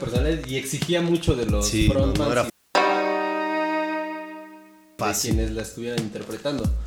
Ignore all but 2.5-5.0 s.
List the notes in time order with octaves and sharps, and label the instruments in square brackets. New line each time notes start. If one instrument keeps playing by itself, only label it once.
[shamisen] G3 F#4 [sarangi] D#4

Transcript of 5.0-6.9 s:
fácil. de quienes la estuvieran interpretando.